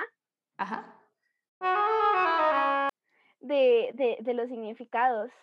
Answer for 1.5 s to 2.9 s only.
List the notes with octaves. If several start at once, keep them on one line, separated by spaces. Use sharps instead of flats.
F#4
G#4
A4
G#4
F#4
E4
D#4
C#4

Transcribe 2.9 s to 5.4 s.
de, de, de los significados.